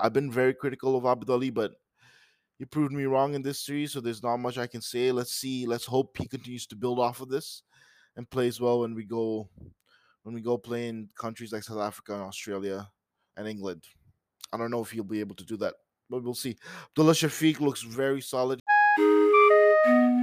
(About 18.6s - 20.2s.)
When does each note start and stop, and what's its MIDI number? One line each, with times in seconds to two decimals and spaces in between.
18.69 18.96 80
18.97 19.25 63
18.97 19.71 68
19.33 19.47 86
19.50 20.15 75
19.85 20.20 59